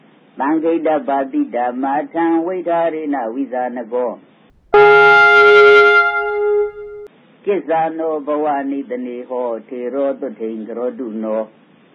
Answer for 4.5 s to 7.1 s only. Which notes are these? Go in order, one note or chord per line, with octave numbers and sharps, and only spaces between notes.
G#4 F5